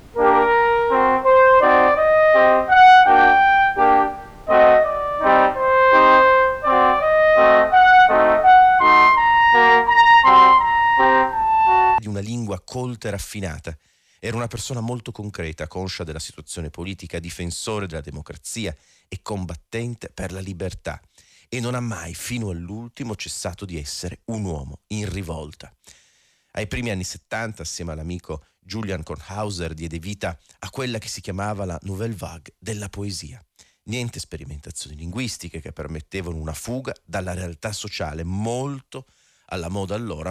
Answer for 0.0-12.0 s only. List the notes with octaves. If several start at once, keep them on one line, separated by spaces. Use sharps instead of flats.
A#3 D4 G4 A#4
C4 F#4
C5
C4 D#4 F#4 D5
D#5
C4 G4
F#5
A#3 D4 F#4 G5
A#3 D4 G4
A3 C4 F#4 D#5
D5
G3 C4 D#4
C5
C4 D#4 G4
C4 F#4 D5
D#5
A3 C4 F#4
F#5
A3 C4 D#4 F#4 D#5
F#5
A3 D#4 F#4 C6
A#5
A#3 F#4
A#5
G3 C4 F#4 C6
A#5
C4 G4
A5
F#4